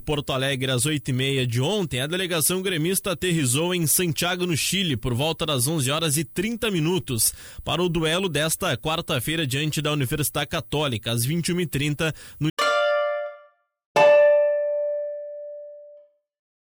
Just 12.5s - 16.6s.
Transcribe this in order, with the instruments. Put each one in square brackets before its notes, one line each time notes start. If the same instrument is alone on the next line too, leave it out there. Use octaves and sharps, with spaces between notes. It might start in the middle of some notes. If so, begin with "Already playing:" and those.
[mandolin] D5 F5
[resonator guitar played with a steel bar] D5 A5